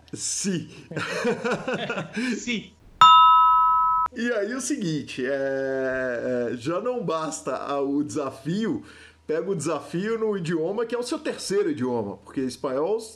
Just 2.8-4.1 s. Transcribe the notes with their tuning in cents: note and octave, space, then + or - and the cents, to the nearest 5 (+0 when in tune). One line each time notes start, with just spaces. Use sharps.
B5 +5 E6 -35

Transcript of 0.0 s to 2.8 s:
Sim. Sim.